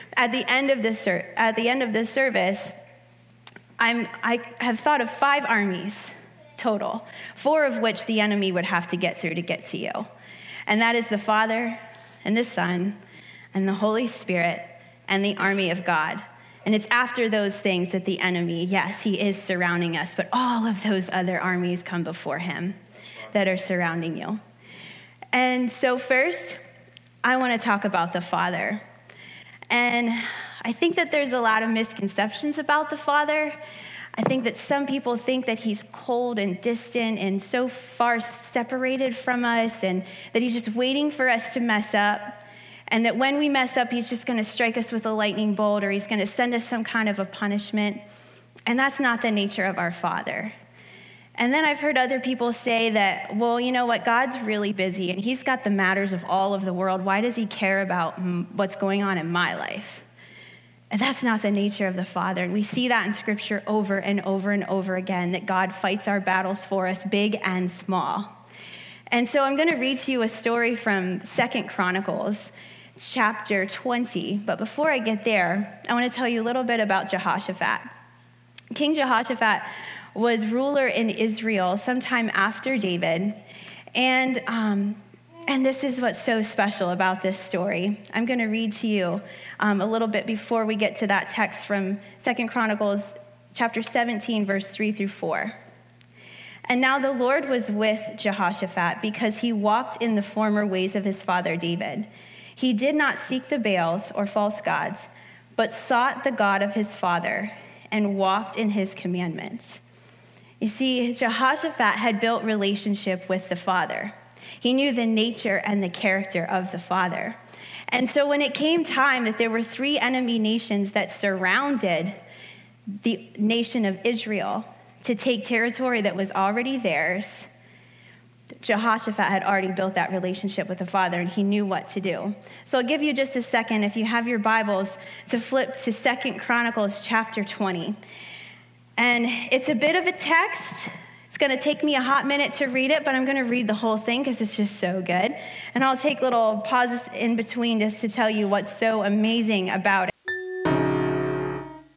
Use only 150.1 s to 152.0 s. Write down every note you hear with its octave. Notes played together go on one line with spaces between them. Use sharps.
F#4 A6
A#1 C#3 D#4